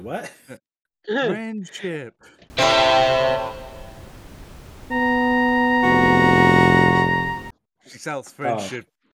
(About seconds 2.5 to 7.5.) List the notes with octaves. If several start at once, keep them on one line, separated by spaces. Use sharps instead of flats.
A2 C4 C5 E5 G5
B3 A#5
F1 F#4